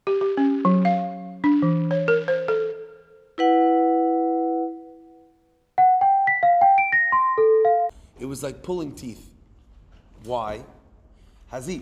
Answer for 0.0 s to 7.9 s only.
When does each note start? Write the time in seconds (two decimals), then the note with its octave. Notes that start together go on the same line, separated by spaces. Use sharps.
0.07 G4
0.21 G4
0.37 C#4
0.65 F#3
0.85 F5
1.44 D4
1.62 E3
1.91 C#5
2.08 A#4
2.28 C5
2.48 A4
3.38 E4 B4 F#5
5.78 F#5
6.01 G5
6.27 B6
6.43 F5
6.61 G5
6.78 D7
6.92 A#6
7.12 C6
7.38 A4
7.65 F5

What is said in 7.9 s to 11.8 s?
It was like pulling teeth. Why? Hazit,